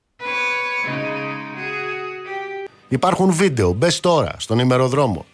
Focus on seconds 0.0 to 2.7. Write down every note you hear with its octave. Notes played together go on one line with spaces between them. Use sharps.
B4 C#5
C#3 G#3 D#4
F#4 G#4
G4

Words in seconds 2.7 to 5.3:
Υπάρχουν βίντεο. Μπες τώρα στον ημεροδρόμο.